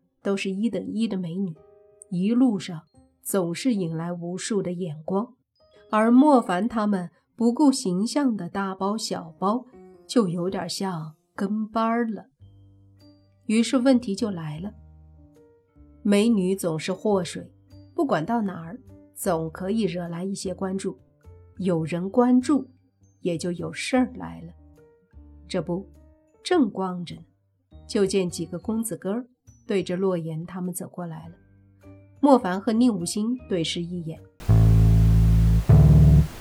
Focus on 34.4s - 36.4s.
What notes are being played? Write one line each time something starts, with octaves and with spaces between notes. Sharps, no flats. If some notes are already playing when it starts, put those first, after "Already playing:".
A1
C#2 A2 D3 E3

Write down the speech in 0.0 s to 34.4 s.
都是一等一的美女，一路上总是引来无数的眼光，而莫凡他们不顾形象的大包小包，就有点像跟班了。于是问题就来了：美女总是祸水，不管到哪儿，总可以惹来一些关注，有人关注，也就有事儿来了。这不，正逛着呢。就见几个公子哥儿对着洛言他们走过来了，莫凡和宁无心对视一眼，